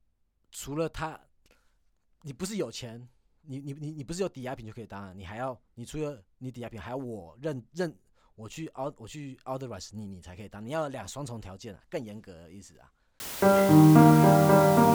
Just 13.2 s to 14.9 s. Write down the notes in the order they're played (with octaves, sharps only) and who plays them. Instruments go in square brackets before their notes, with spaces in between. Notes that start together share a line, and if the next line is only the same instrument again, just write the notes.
[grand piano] G3
D#3
A#3
G3
G3
A#3